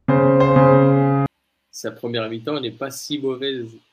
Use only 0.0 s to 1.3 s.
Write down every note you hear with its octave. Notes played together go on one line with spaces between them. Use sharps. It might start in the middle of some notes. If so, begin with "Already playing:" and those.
C#3 C5
C5
C#3